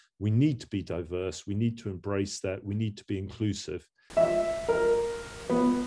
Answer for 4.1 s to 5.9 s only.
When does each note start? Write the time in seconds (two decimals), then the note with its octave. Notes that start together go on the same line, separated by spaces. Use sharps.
4.17 E5
4.68 A#4
5.50 B3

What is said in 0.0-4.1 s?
we need to be diverse. We need to embrace that. We need to be inclusive.